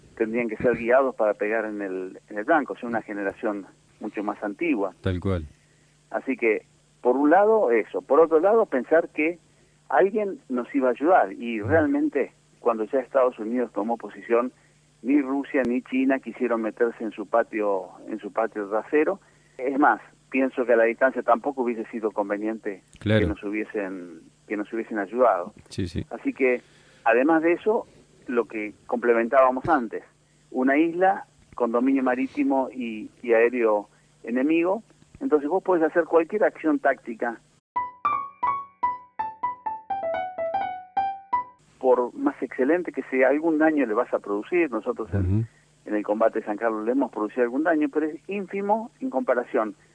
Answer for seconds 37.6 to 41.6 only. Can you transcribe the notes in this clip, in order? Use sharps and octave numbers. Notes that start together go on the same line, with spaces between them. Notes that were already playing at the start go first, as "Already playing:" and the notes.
B5
D6
C#6
B5
C#6
B5
A5
B5
A5
G5
E5
F#5
E5
G5
F#5
G5
B5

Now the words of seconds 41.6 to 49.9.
por más excelente que sea, algún daño le vas a producir, nosotros en, en el combate de San Carlos le hemos producido algún daño, pero es ínfimo en comparación